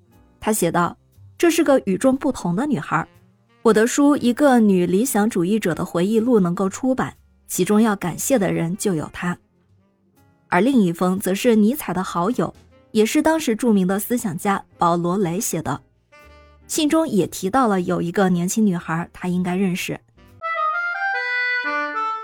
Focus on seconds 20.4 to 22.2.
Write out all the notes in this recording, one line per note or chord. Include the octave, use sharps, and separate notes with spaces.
E5
D#5
F5
G5
B4
D4
A4